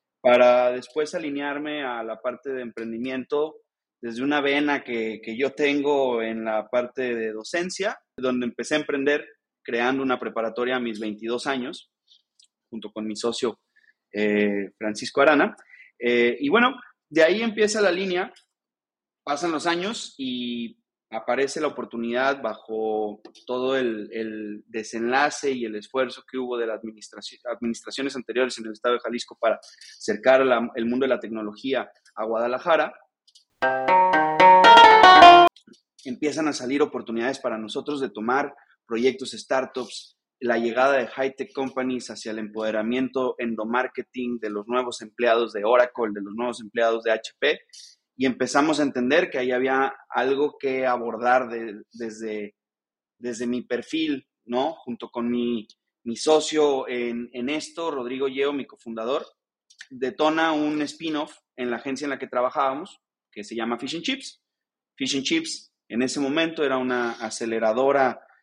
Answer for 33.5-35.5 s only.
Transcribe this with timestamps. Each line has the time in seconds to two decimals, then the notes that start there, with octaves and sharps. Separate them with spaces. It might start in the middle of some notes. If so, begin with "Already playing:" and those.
33.62 C3
33.88 F#3
34.13 D#3
34.40 F#3
34.64 A3 A#4
34.77 A#4
34.84 A4
34.91 F#3
35.03 F#4
35.15 D#3
35.22 F4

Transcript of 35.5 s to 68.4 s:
empiezan a salir oportunidades para nosotros de tomar proyectos startups, la llegada de high-tech companies hacia el empoderamiento endomarketing de los nuevos empleados de Oracle, de los nuevos empleados de HP, y empezamos a entender que ahí había algo que abordar desde, desde mi perfil, ¿no? Junto con mi, socio en, en, esto, Rodrigo Yeo, mi cofundador, detona un spin-off en la agencia en la que trabajábamos, que se llama Fish and Chips. Fish and Chips en ese momento era una aceleradora